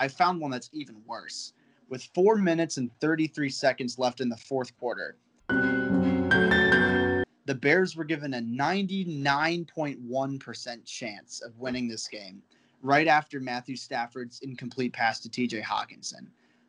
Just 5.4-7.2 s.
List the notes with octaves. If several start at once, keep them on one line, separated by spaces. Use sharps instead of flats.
B2 G3 C4 F#6
F#2 F#3 C4
F#2 F#3 A3 G6
A6
F#2 F#3 B3 G6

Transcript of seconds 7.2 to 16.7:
the Bears were given a 99.1% chance of winning this game right after Matthew Stafford's incomplete pass to TJ Hockenson.